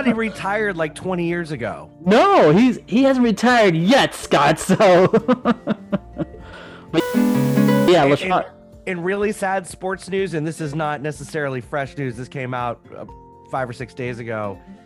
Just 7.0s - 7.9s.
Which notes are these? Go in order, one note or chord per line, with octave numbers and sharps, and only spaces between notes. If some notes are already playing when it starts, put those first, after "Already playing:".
Already playing: B4
G#3 B3 D4
C#3
G#3 C#4
B4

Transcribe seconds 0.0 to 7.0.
he retired like 20 years ago. no, he's he hasn't retired yet, Scott. So, but